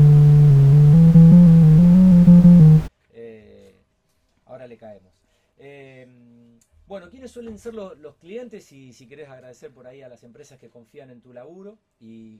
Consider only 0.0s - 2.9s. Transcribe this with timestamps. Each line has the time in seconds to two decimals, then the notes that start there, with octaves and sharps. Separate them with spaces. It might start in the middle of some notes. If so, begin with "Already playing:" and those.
Already playing: D3
0.50 C#3
0.73 D3
0.93 E3
1.14 E3
1.32 F3
1.47 E3
1.63 D#3
1.78 F3
1.94 F#3
2.12 F3
2.27 F3
2.44 F3
2.60 D#3